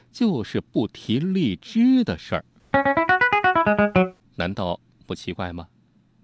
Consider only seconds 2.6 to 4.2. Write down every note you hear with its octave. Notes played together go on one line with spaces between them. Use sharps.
C#4
C#4
E4
F#4
B4
G#4
F#4
E4
G#3
G#3
F#3